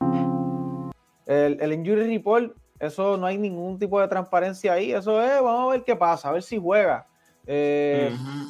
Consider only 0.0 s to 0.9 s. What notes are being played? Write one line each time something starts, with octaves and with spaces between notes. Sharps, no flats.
C#3 F3 C4